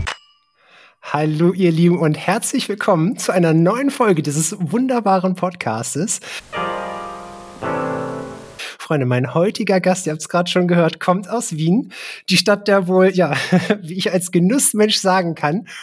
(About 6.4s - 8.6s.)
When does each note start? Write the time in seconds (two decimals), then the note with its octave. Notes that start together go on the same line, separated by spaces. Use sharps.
6.53 F3 G3 G#4 A#4 D5 D#5
7.62 A2 C3 E3 C#4 D4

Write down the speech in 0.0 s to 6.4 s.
Hallo ihr Lieben und herzlich willkommen zu einer neuen Folge dieses wunderbaren Podcastes.